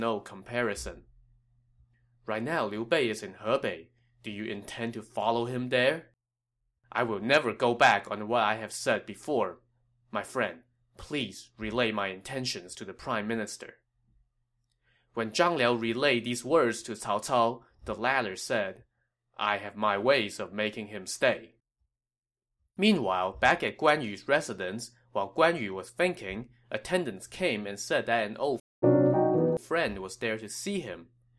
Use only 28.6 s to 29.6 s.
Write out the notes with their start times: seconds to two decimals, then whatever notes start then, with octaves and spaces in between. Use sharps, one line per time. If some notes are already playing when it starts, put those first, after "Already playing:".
28.82 C3 F#3 C#4 D4
29.12 F#3 D#4 F#4 G5
29.34 E3 B3